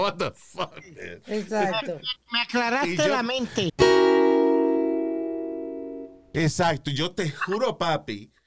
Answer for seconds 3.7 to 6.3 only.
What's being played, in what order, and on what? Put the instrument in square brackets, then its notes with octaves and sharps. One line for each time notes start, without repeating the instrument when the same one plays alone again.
[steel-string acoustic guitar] C#4 E4 F#4 G4 A#4